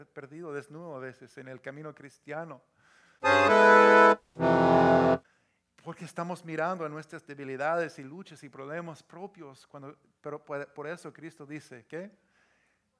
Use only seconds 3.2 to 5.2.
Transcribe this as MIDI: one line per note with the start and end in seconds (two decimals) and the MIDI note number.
3.24 3.48 43
3.24 3.48 61
3.24 3.48 68
3.24 3.48 72
3.24 3.48 81
3.24 3.48 87
3.48 4.12 56
3.48 4.12 59
3.48 4.12 64
3.48 4.12 69
3.48 4.12 71
4.38 5.14 41
4.38 5.14 48
4.38 5.14 52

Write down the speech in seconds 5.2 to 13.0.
Porque estamos mirando a nuestras debilidades y luchas y problemas propios. Cuando, pero por eso Cristo dice, ¿qué?